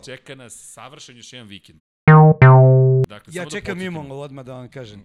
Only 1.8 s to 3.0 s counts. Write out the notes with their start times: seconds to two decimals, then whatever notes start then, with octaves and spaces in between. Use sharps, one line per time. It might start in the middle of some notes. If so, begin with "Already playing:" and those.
2.08 D#3
2.42 C3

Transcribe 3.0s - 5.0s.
Dakle, Ja samo čekam da imamo odmah da vam kažem.